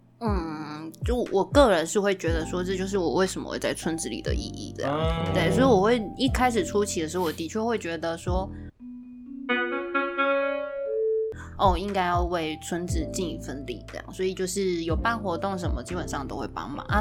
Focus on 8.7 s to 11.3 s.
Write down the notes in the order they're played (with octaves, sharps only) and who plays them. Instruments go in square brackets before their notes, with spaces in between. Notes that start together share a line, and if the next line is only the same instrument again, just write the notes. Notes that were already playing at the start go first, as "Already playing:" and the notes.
[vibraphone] B3
B3
C#4
[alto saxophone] B3 [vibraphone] F4
[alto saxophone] C#4
C#4
[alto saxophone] C#4 [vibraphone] C#5
[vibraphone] D5
C#5
A4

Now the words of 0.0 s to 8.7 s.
嗯，就我个人是会觉得说，这就是我为什么会在村子里的意义的。对，所以我会一开始初期的时候，我的确会觉得说，